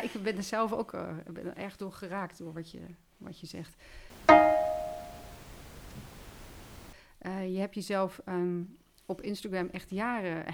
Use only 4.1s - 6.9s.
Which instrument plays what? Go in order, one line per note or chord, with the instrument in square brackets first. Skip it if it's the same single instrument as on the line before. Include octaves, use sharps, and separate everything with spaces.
[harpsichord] D#4 [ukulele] D#5 F5 G#5